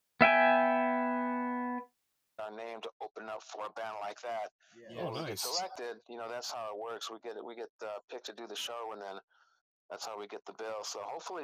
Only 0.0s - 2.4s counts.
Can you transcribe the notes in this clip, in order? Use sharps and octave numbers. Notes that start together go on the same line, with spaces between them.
B3 E5 G5 G#5